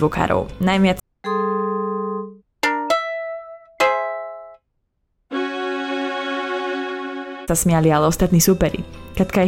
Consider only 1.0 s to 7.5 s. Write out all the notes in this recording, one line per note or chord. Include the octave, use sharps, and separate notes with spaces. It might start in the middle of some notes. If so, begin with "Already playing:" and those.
G3 G#4 A4 C6 D#6
D4 A#4
E5
G#4 C5 E5
C#4 F#4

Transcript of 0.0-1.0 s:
zvukárov. Najviac